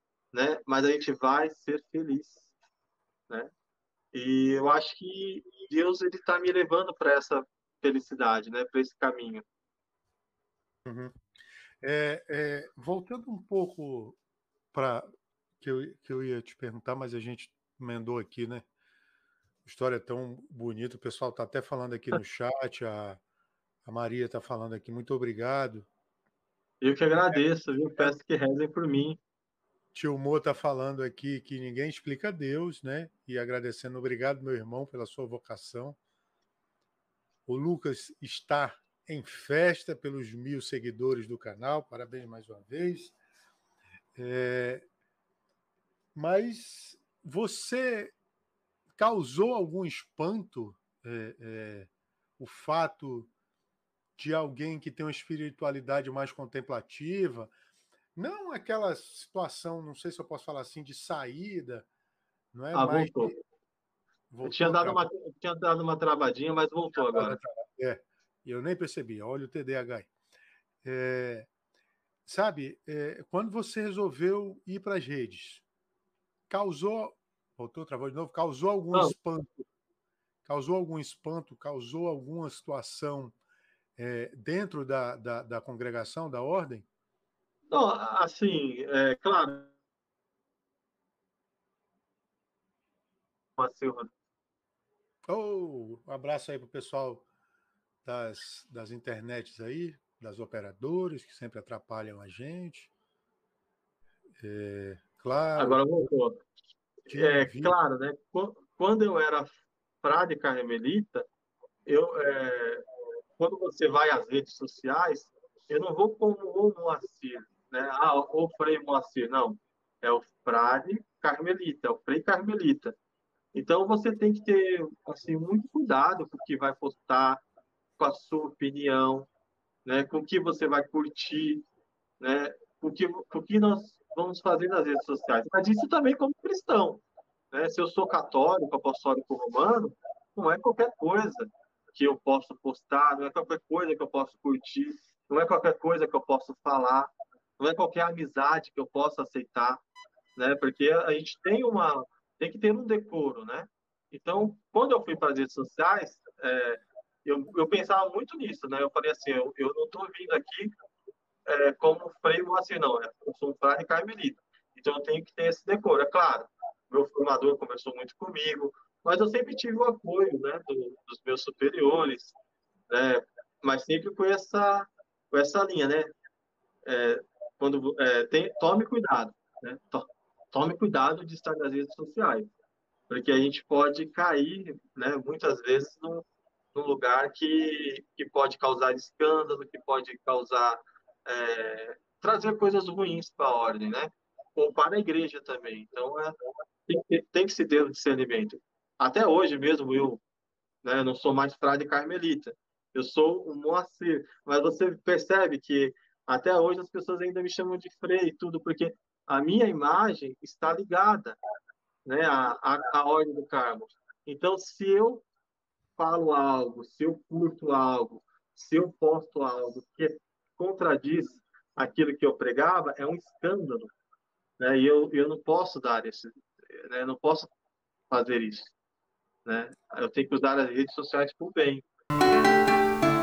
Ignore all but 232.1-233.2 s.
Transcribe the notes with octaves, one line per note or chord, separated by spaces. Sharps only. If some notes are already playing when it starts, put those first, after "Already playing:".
Already playing: D3
F#4
A3
G4
A3 G4
D3 E4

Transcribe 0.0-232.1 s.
né? Mas a gente vai ser feliz, né? E eu acho que Deus ele está me levando para essa felicidade, né? Para esse caminho. Uhum. É, é, voltando um pouco para que eu, que eu ia te perguntar, mas a gente emendou aqui, né? História tão bonita. O pessoal está até falando aqui no chat, a, a Maria está falando aqui, muito obrigado. Eu que agradeço, viu? Peço que rezem por mim. Tio Mo está falando aqui que ninguém explica Deus, né? E agradecendo, obrigado, meu irmão, pela sua vocação. O Lucas está em festa pelos mil seguidores do canal, parabéns mais uma vez. É... Mas você causou algum espanto é, é, o fato de alguém que tem uma espiritualidade mais contemplativa, não aquela situação, não sei se eu posso falar assim, de saída, não é? Ah, mais voltou. Voltou. Eu tinha dado, uma, tinha dado uma travadinha, mas voltou agora. É, eu nem percebi, olha o TDAH. É, sabe, é, quando você resolveu ir para as redes, causou Voltou, travou de novo. Causou algum Não. espanto? Causou algum espanto? Causou alguma situação é, dentro da, da, da, congregação, da ordem? Não, assim, é claro. Oh, um abraço aí para o pessoal das, das internets aí, das operadoras, que sempre atrapalham a gente. É, claro. Agora voltou. É, claro, né? Quando eu era frade carmelita, eu, é, quando você vai às redes sociais, eu não vou como o Moacir, né? Ah, o Frei Moacir, não. É o frade carmelita, é o Frei carmelita. Então você tem que ter assim muito cuidado com o que vai postar, com a sua opinião, né? Com o que você vai curtir, né? Com o que, com o que nós vamos fazer nas redes sociais. Mas isso também como cristão. Né? Se eu sou católico, apostólico romano, não é qualquer coisa que eu posso postar, não é qualquer coisa que eu posso curtir, não é qualquer coisa que eu posso falar, não é qualquer amizade que eu possa aceitar, né? Porque a gente tem uma tem que ter um decoro, né? Então, quando eu fui para as redes sociais, é, eu, eu pensava muito nisso, né? Eu falei assim, eu, eu não estou vindo aqui é, como freio assim, não. É, eu sou um frade carmelita. Então, eu tenho que ter esse decoro. É claro, meu formador conversou muito comigo, mas eu sempre tive o apoio né, do, dos meus superiores, né, mas sempre com essa, com essa linha, né? É, quando, é, tem, tome cuidado, né? Tome cuidado de estar nas redes sociais, porque a gente pode cair, né, muitas vezes, num, num lugar que, que pode causar escândalo, que pode causar é, trazer coisas ruins para a ordem, né? Ou para a igreja também. Então, é, tem que, tem que se ter o discernimento. Até hoje mesmo, eu né, não sou mais frade carmelita. Eu sou um Moacir. Mas você percebe que até hoje as pessoas ainda me chamam de Frei e tudo, porque a minha imagem está ligada né, à, à, à ordem do Carmo. Então, se eu falo algo, se eu curto algo, se eu posto algo que contradiz aquilo que eu pregava, é um escândalo. Né? E eu, eu não posso dar esse, né? Não posso fazer isso, né? Eu tenho que usar as redes sociais por bem.